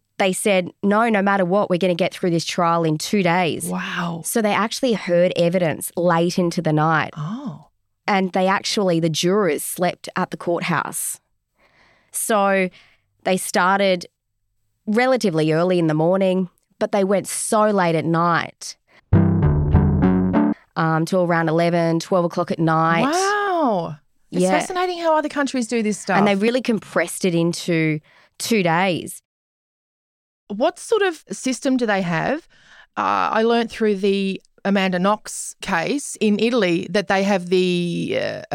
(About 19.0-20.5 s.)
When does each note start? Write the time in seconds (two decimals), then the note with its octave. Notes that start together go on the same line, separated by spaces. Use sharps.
19.13 G2 E3 G3
19.42 E1 D2 D3
19.73 F#1 E2 D3 G3
20.02 G1 G2 F#3 C#4
20.33 F#3 A3 D4